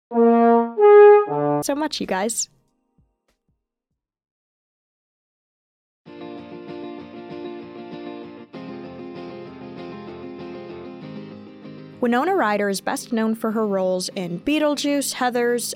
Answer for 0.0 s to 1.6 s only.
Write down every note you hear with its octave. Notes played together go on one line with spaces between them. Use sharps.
A#3
G#4
D3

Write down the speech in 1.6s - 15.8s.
so much, you guys. Winona Ryder is best known for her roles in Beetlejuice, Heathers,